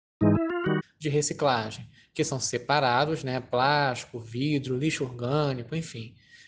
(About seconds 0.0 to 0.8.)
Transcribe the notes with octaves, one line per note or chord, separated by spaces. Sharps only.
G#2 E3 G#3 D#4
E4
F4
D#3 G3 F#4